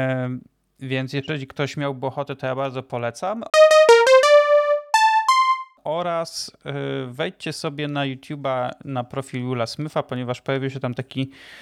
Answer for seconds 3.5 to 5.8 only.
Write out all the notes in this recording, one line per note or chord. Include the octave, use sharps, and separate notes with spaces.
D#5
D#5
A#4
C5
D5
A5
C6